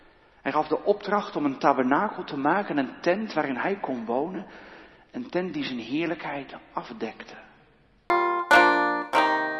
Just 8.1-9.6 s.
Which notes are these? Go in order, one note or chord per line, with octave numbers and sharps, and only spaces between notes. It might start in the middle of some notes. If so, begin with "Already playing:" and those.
Already playing: G3 A#3 F4
F3 A#3 D4
C3 D#3 A#3 D#4